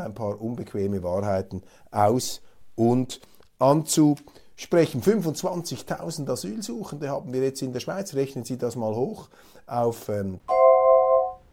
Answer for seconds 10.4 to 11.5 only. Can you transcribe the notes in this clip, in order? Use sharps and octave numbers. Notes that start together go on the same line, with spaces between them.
C5 E5 F#5 C6